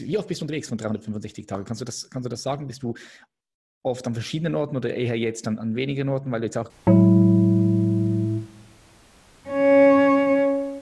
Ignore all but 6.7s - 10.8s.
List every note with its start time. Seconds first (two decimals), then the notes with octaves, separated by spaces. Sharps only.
6.87 A2 F#3 G#3 E4
9.50 C#4 C#5